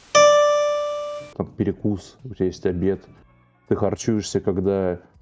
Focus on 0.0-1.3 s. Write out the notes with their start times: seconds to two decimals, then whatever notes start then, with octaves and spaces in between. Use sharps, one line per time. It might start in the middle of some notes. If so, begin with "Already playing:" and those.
0.15 D5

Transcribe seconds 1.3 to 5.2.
там перекус, у тебя есть обед. Ты харчуешься, когда